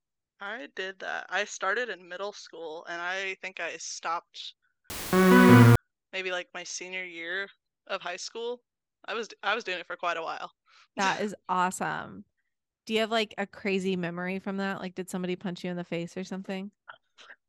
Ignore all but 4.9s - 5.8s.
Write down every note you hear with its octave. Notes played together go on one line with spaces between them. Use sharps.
F#3
B3
A#2